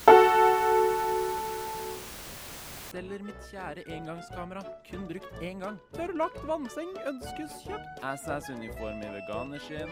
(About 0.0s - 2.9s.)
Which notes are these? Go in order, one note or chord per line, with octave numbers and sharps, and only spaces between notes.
F#4 A4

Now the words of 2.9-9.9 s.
Selger mitt kjære engangskamera, kun brukt én gang. Tørrlagt vannseng ønskes kjøpt. Assas-uniform i veganerskinn.